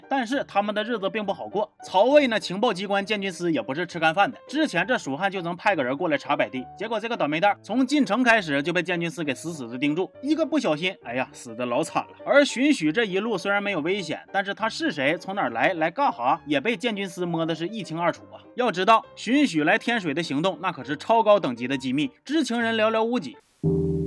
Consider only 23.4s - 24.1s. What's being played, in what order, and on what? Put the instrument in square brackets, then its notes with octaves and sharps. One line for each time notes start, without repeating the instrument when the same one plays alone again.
[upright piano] E2 D3 G3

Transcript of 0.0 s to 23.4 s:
但是他们的日子并不好过，曹魏呢情报机关建军司也不是吃干饭的。之前这蜀汉就曾派个人过来查白帝，结果这个倒霉蛋从进城开始就被建军司给死死的盯住，一个不小心，哎呀，死的老惨了。而荀许这一路虽然没有危险，但是他是谁？从哪儿来？来干哈？也被建军司摸的是一清二楚啊！要知道，荀许来天水的行动，那可是超高等级的机密，知情人寥寥无几。